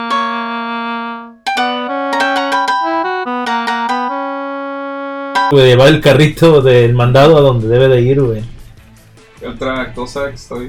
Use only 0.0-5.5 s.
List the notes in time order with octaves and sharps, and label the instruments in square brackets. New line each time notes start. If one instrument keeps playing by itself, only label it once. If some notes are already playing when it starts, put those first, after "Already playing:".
Already playing: [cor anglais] A#3
[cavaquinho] C#5 E5
G5
[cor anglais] B3 [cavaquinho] D5 F#5
[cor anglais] C#4
[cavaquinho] A#5
E5 G5
F#5 A#5
G5 B5
G5 B5
[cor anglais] E4
F#4
B3
[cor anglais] A#3 [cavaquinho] F#5 A#5
[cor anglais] A#3 [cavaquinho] F#5 A#5
[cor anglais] B3 [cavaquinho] G5 B5
[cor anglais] C#4
[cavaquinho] G5 B5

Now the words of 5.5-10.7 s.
güey, llevar el carrito del mandado a donde debe de ir, güey. Otra cosa que estoy